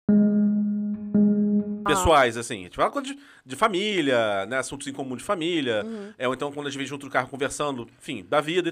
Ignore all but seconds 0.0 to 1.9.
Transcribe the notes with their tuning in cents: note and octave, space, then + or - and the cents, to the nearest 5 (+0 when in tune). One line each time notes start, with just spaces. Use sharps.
G#3 +0
G#3 -5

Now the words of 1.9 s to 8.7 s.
pessoais, assim. A gente fala coisa de, de família, né? Assuntos em comum de família. Uhum. É, ou então quando a gente vem junto no carro conversando, enfim, da vida e